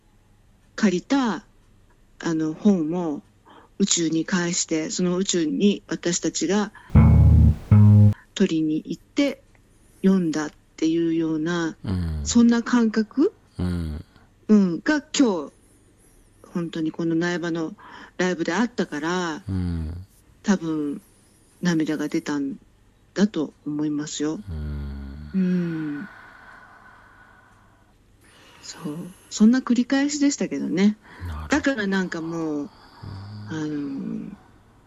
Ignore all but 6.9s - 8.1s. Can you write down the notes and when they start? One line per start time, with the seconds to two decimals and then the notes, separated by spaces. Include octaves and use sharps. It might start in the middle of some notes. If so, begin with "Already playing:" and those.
6.95 D#2 A2 C#3 A3
7.71 G#2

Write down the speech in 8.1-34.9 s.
取りに行って読んだっていうような、うん。そんな感覚、うん。うん、が今日、本当にこの苗場のライブであったから、うん。多分涙が出たんだと思いますよ。うん。うん。そう。そんな繰り返しでしたけどね。だからなんかもう、あの、